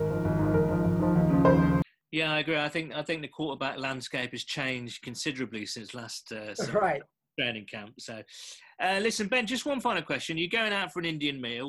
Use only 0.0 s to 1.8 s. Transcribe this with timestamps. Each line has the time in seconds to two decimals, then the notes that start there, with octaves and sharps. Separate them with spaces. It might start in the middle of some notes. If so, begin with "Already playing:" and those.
Already playing: G#1 A#4
0.09 G#2 F3
0.25 G#1
0.39 G#2 F3
0.54 G#1 A#4
0.69 G#2 F3
0.85 G#1
0.99 G#2 F3
1.15 D#2
1.29 C#3 F3
1.45 D#2 C5
1.60 C#3 F3